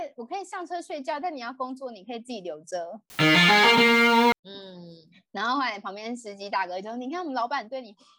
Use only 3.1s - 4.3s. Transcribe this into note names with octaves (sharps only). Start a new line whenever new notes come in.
D#3
F3
G#3
A#3
A#3